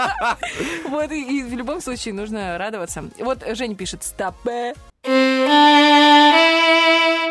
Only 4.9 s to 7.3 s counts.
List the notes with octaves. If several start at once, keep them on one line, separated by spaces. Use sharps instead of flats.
C4
D4
E4